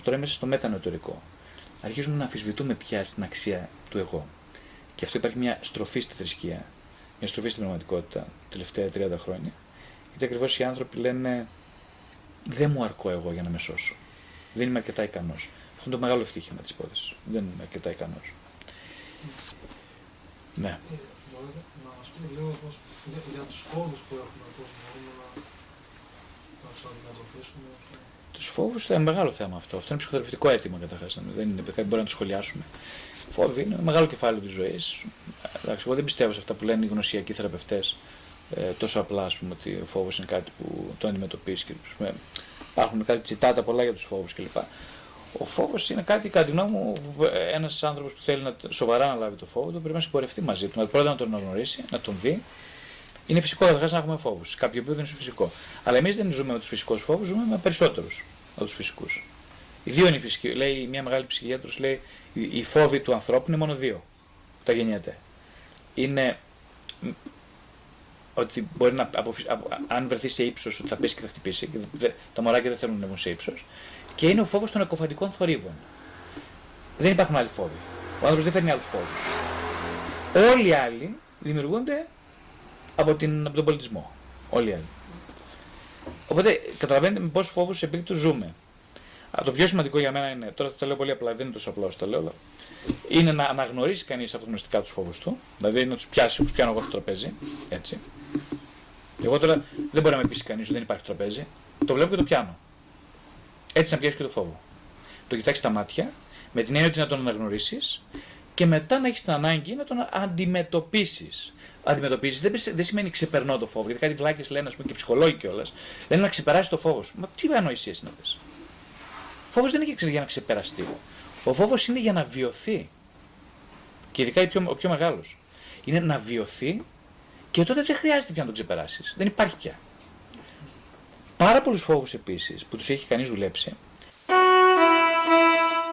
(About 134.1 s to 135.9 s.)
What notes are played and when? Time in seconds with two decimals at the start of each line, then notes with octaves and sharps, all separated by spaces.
134.29 F#4
134.79 E4
135.29 E4